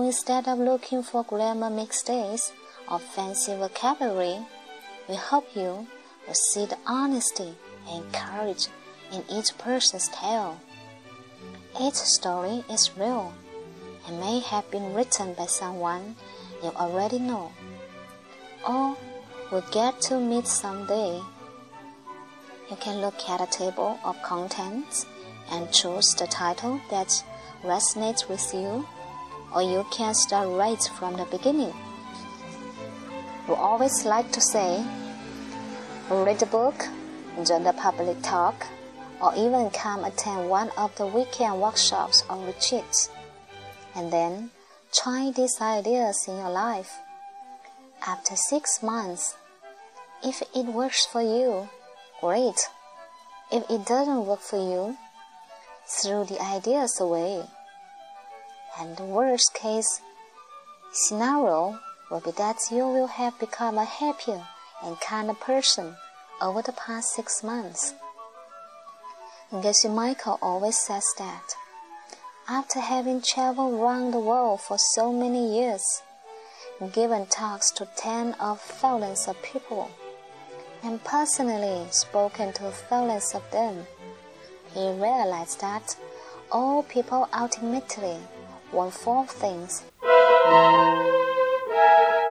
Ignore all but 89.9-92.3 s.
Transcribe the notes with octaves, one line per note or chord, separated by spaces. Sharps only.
B4 C5 E5 F5
E3 E5 A#5 C6
C5
A#4 E5 G#5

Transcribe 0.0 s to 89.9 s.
instead of looking for grammar mistakes or fancy vocabulary, we hope you will see the honesty and courage in each person's tale. Each story is real and may have been written by someone you already know or will get to meet someday. You can look at a table of contents and choose the title that resonates with you or you can start right from the beginning. We always like to say, read a book, join the public talk, or even come attend one of the weekend workshops or retreats. And then try these ideas in your life. After six months, if it works for you, great. If it doesn't work for you, throw the ideas away and the worst case scenario will be that you will have become a happier and kinder person over the past six months. Geshe Michael always says that after having traveled around the world for so many years, given talks to tens of thousands of people, and personally spoken to thousands of them, he realized that all people ultimately want four things